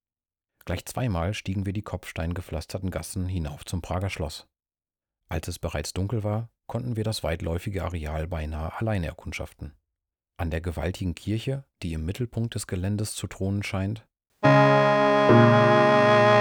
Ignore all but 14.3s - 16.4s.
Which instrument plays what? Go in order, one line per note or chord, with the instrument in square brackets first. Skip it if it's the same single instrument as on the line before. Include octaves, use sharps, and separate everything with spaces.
[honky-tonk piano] C#3 [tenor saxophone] G#3
[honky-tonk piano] A#2